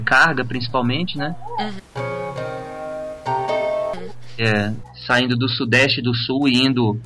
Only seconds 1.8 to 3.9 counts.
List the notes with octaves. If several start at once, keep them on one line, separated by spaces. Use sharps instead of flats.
C#3 F3 C#4
D#3 C4
C3 A3 G5 A#5
A3 C4 D#4 A4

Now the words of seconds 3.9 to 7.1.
É, saindo do sudeste e do sul e indo